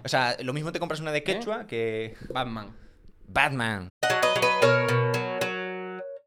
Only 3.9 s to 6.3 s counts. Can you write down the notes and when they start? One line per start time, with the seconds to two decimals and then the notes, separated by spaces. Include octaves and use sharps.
4.03 D#5 F#5
4.10 F#3
4.22 B4 D#5
4.36 F#3
4.42 B4 D#5
4.62 B2 A#4 C#5
4.89 B2
5.14 F#3
5.41 F#3